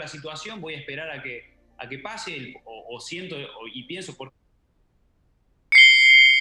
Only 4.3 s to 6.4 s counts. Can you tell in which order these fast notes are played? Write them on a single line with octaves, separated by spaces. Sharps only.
C#7 C7 G7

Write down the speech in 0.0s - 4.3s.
la situación, voy a esperar a que, a que pase o, siento y pienso por